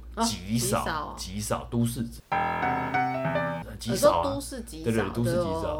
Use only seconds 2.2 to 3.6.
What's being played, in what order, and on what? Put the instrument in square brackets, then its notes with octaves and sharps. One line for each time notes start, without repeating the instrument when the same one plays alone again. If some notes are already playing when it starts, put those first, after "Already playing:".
[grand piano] E1 G5
C3 F#5
C3 F#5
E5
E2
D5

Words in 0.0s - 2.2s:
极少，极少，都市